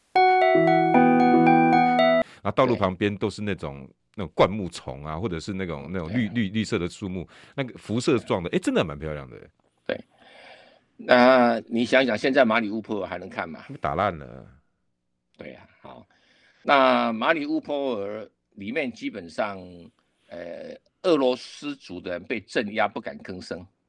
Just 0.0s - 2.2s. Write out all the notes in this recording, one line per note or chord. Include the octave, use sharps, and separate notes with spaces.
F#4 F#5
E5
E3
F#5
B3 G5
F#5
E3
G5
B3 F#5
E5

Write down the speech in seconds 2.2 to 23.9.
然后道路旁边都是那种那种灌木丛啊，或者是那种那种绿绿绿色的树木，那个辐射状的，哎，真的蛮漂亮的。对，那你想想，现在马里乌波尔还能看吗？打烂了。对呀、啊，好，那马里乌波尔里面基本上，呃，俄罗斯族的人被镇压，不敢吭声，